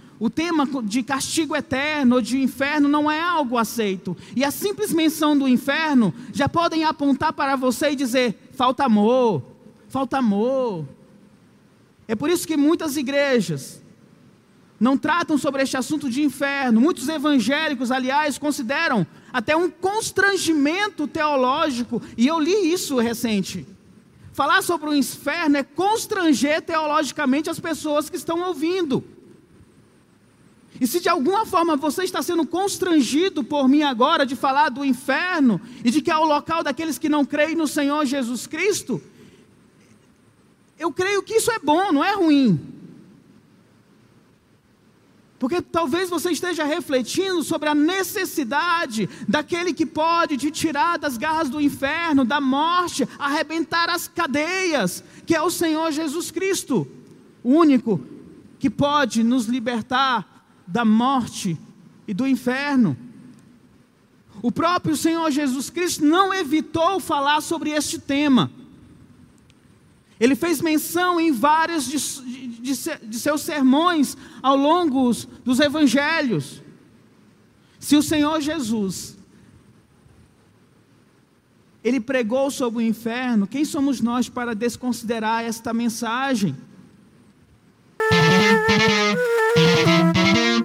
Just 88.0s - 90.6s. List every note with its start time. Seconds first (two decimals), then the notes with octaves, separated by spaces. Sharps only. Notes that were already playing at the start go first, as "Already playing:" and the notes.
Already playing: A4
88.12 F3
88.21 E3
88.30 F#3
88.40 G#3
88.69 G#3
88.79 A3
88.88 G#3
88.99 G#4
89.13 B4
89.26 A#4
89.38 A4
89.50 A#4
89.57 E3
89.66 F3
89.75 E3
89.86 F3 E4
90.15 F#3 E4
90.25 G3
90.34 A#3
90.44 F4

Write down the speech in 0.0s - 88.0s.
o tema de castigo eterno ou de inferno não é algo aceito. E a simples menção do inferno já podem apontar para você e dizer: falta amor, falta amor, é por isso que muitas igrejas não tratam sobre este assunto de inferno. Muitos evangélicos, aliás, consideram até um constrangimento teológico, e eu li isso recente. Falar sobre o inferno é constranger teologicamente as pessoas que estão ouvindo. E se de alguma forma você está sendo constrangido por mim agora de falar do inferno e de que é o local daqueles que não creem no Senhor Jesus Cristo, eu creio que isso é bom, não é ruim. Porque talvez você esteja refletindo sobre a necessidade daquele que pode te tirar das garras do inferno, da morte, arrebentar as cadeias, que é o Senhor Jesus Cristo, o único que pode nos libertar da morte e do inferno. O próprio Senhor Jesus Cristo não evitou falar sobre este tema. Ele fez menção em vários de, de, de, seus sermões ao longo dos evangelhos. Se o Senhor Jesus, ele pregou sobre o inferno, quem somos nós para desconsiderar esta mensagem?